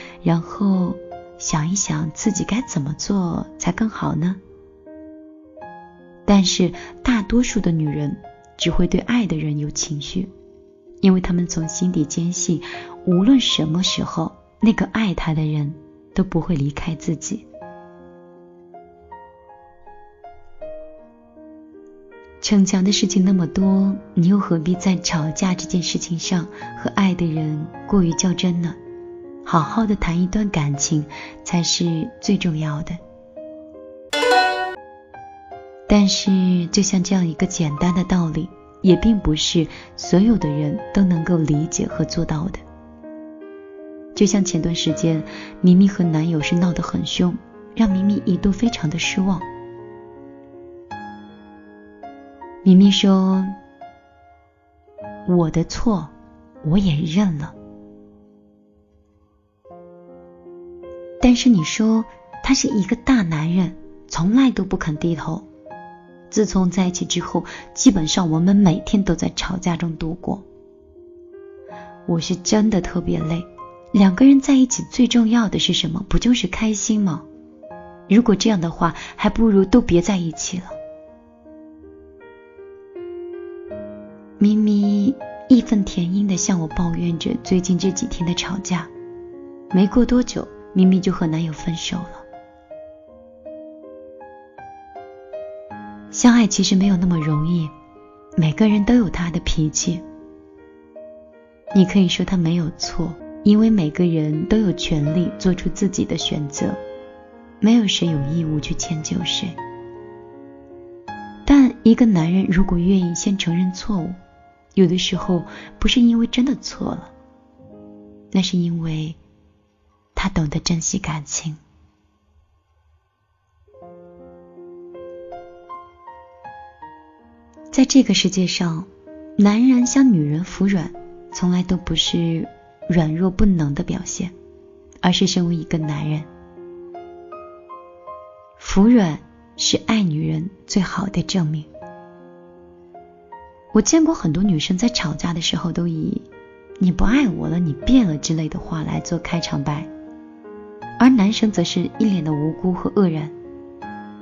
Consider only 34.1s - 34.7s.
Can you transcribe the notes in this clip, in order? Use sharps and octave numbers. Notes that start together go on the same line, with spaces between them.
D4
B4
F#4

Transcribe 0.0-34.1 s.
然后想一想自己该怎么做才更好呢？但是大多数的女人只会对爱的人有情绪。因为他们从心底坚信，无论什么时候，那个爱他的人都不会离开自己。逞强的事情那么多，你又何必在吵架这件事情上和爱的人过于较真呢？好好的谈一段感情才是最重要的。